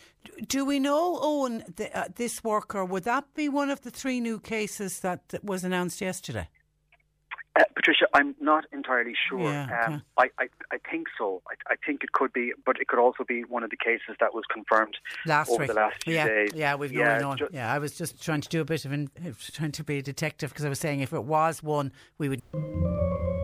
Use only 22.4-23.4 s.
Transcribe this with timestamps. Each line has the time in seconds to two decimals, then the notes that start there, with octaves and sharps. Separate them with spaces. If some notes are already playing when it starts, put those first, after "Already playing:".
22.53 D#3 C5
22.74 F2
22.85 D5
22.95 F2 C#5
23.12 F2 C5
23.26 C#5